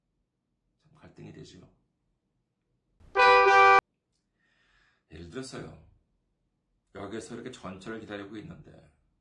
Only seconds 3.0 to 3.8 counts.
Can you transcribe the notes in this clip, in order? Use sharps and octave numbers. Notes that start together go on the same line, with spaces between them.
G4 B4
G4 B4